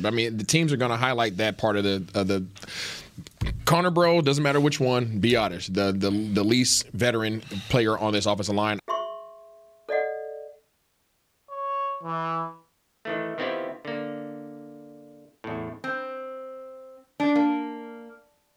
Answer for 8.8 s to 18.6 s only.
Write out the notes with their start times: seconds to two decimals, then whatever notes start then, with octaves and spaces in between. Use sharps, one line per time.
8.88 G#4 E5 C6 C#6
9.89 A4 D5 D#5 F#5
11.50 C#5
12.03 E3
13.05 D#3 E3 A3
13.38 D#3 B3 C4 E4 F4 G4
13.85 D3 A#3
15.44 E2 A2
15.84 C4
17.20 D4
17.36 A#3